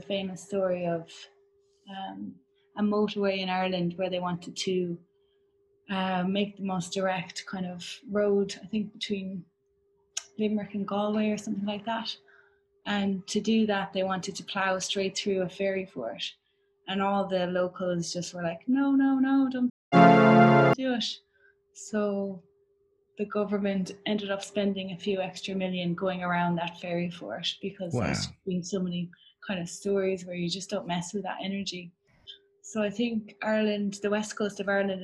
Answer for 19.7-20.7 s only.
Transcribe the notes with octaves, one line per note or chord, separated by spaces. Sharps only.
C#3 F3 A3 F5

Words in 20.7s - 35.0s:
do it. So the government ended up spending a few extra million going around that fairy fort because wow. there's been so many kind of stories where you just don't mess with that energy. So I think Ireland, the west coast of Ireland,